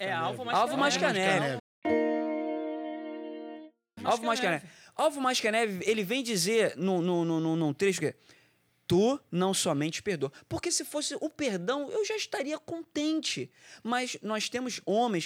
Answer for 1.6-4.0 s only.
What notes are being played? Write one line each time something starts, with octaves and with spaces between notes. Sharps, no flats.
A#3 D#4 F4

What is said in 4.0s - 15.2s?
Alvo mais Alvo que a mais que a neve. neve. Alvo mais que a neve, ele vem dizer no, no, no, no, num trecho que é, tu não somente perdoa. Porque se fosse o perdão, eu já estaria contente. Mas nós temos homens